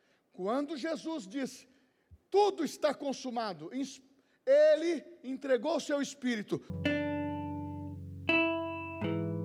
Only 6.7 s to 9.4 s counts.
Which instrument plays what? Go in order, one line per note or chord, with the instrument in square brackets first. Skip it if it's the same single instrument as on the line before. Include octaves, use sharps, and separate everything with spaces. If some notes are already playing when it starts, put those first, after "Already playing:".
Already playing: [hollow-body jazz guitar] F#2 C#3 E3
D4
E4
G#2 E3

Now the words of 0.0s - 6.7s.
Quando Jesus disse: Tudo está consumado, ele entregou seu espírito.